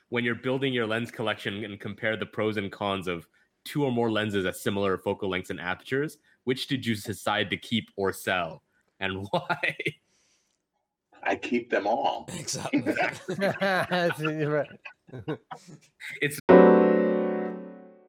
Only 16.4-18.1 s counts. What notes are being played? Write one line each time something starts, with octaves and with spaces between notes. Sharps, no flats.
F#3 A3 C4 D4 G4 B4